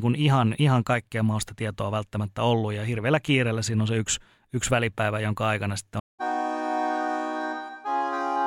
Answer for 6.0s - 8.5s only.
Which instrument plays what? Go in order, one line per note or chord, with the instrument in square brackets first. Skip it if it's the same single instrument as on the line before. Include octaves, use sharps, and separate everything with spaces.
[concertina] B3 D#4 F#4 G5
C#4 F4 G#4 G#5
G5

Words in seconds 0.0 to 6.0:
kuin ihan, ihan kaikkea maasta tietoa välttämättä ollut ja hirveällä kiireellä siinä on se yksi, yksi välipäivä, jonka aikana sitten